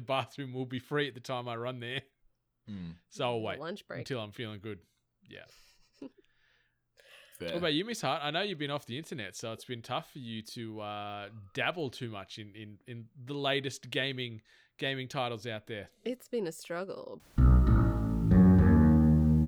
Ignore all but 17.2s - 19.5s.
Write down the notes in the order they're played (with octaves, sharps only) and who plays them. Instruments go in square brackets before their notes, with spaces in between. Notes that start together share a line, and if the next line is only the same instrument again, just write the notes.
[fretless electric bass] B1
A1
F#2
D#2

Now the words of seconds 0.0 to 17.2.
bathroom will be free at the time I run there. Hmm. So I'll wait Lunch break. until I'm feeling good. Yeah. Fair. What about you, Miss Hart? I know you've been off the internet, so it's been tough for you to uh, dabble too much in, in, in the latest gaming gaming titles out there. It's been a struggle,